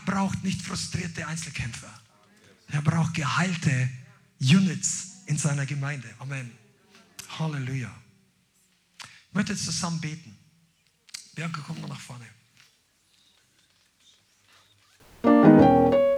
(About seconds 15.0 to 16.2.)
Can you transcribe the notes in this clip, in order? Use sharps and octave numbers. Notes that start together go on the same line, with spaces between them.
A#3 D4
D#3 G#3 B3 D#4
E1 C#4 A#4 G5
C#5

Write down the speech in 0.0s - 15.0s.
braucht nicht frustrierte Einzelkämpfer. Er braucht geheilte Units in seiner Gemeinde. Amen. Halleluja. Ich möchte jetzt zusammen beten. Bianca, komm noch nach vorne.